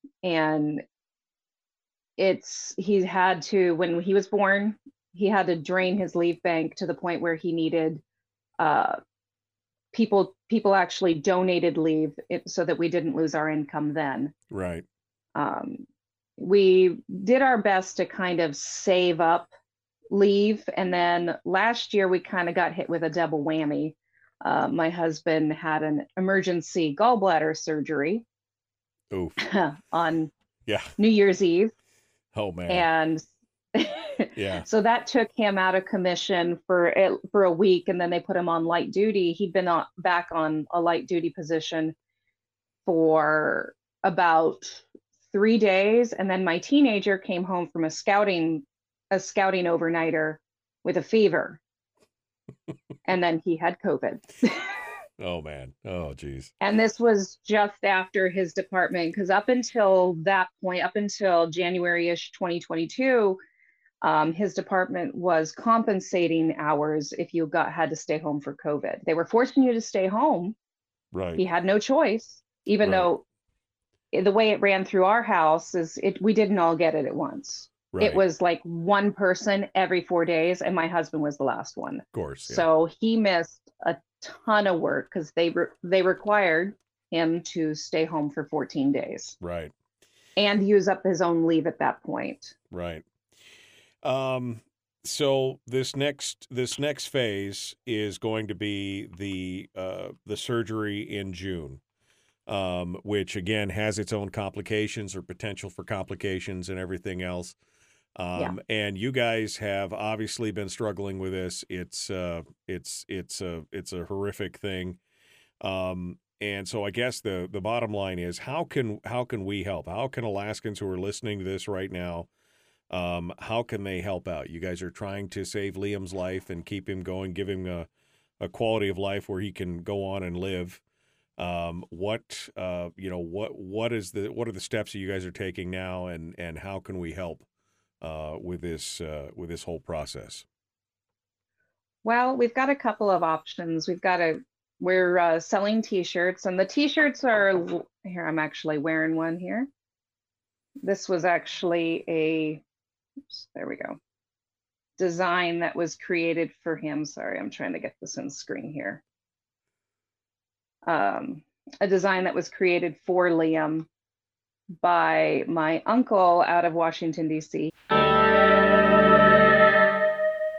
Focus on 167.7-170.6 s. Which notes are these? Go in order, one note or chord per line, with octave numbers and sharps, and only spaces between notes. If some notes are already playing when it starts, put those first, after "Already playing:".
D2 G3 A4 D#5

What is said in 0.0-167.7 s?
and it's, he had to, when he was born, he had to drain his leave bank to the point where he needed, uh, people, people actually donated leave it, so that we didn't lose our income then. Right. um, we did our best to kind of save up leave. And then last year we kind of got hit with a double whammy. Uh, my husband had an emergency gallbladder surgery Oof. on Yeah. new year's eve Oh man. and Yeah. so that took him out of commission for it for a week and then they put him on light duty he'd been on, back on a light duty position for about three days and then my teenager came home from a scouting a scouting overnighter with a fever and then he had covid Oh man. Oh geez. and this was just after his department because up until that point up until january-ish 2022 um, his department was compensating hours if you got had to stay home for covid they were forcing you to stay home Right. he had no choice even Right. though the way it ran through our house is it we didn't all get it at once. Right. It was like one person every four days, and my husband was the last one. of course. yeah. So he missed a ton of work because they re- they required him to stay home for 14 days right. and use up his own leave at that point. Right. Um so this next this next phase is going to be the uh the surgery in June. Um which again has its own complications or potential for complications and everything else. Um Yeah. and you guys have obviously been struggling with this. It's uh it's it's a it's a horrific thing. Um and so I guess the the bottom line is how can how can we help? How can Alaskans who are listening to this right now um, how can they help out? You guys are trying to save Liam's life and keep him going, give him a, a quality of life where he can go on and live. Um, what uh, you know, what what is the what are the steps that you guys are taking now, and and how can we help uh, with this uh, with this whole process? Well, we've got a couple of options. We've got a we're uh, selling t-shirts and the t-shirts are here I'm actually wearing one here. This was actually a oops, there we go. Design that was created for him. Sorry, I'm trying to get this in screen here. Um, a design that was created for Liam by my uncle out of Washington, D.C.